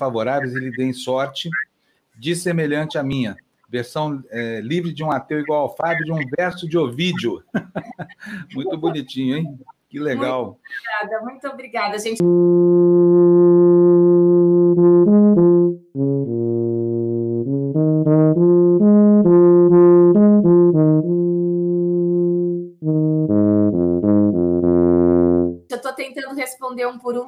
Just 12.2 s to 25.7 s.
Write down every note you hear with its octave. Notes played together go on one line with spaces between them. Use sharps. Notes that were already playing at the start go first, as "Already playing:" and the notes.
Already playing: F3
F3
G#3
F3
C#3
A#2
C#3
D#3
D#3
F3
G#3
F3
F3
G#3
F3
D#3
F3
D#3
G#2
F2
G#2
F2
F2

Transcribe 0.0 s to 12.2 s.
favoráveis e lhe deem sorte de semelhante à minha. Versão é, livre de um ateu igual ao Fábio, de um verso de Ovídio. muito bonitinho, hein? Que legal. Muito obrigada, muito obrigada, gente.